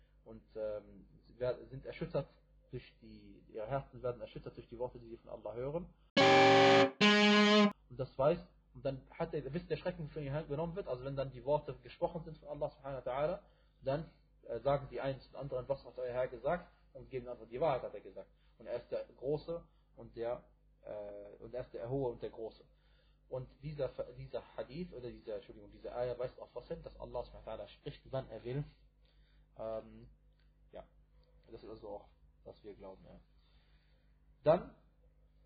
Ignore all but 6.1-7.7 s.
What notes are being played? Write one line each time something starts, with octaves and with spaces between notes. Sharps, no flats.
C#4 G4
G#3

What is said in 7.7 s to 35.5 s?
Und das weiß, und dann hat er, bis der Schrecken von ihnen genommen wird, also wenn dann die Worte gesprochen sind von Allah subhanahu wa ta'ala, dann äh, sagen die einen zum anderen, was hat euer Herr gesagt, und geben einfach die Wahrheit, hat er gesagt. Und er ist der Große und der, äh, und er ist der Hohe und der Große. Und dieser, dieser Hadith, oder dieser, Entschuldigung, dieser Ayah weist auf was hin, dass Allah subhanahu spricht, wann er will. Ähm, ja, das ist also auch, was wir glauben, ja. Dann,